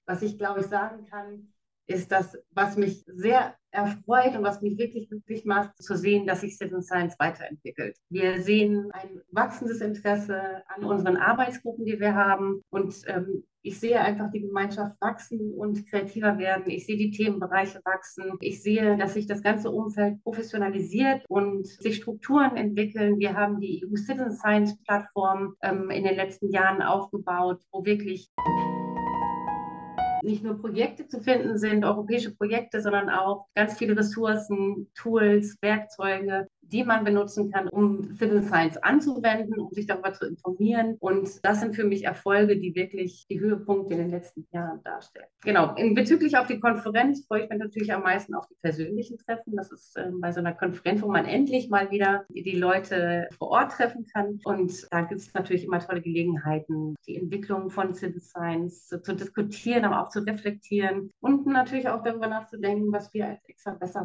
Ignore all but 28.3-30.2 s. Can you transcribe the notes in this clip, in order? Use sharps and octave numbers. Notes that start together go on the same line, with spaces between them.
B5
D#3 F#3 B3 A#5
A#5
B5
A#5
G#5
G#5
F#5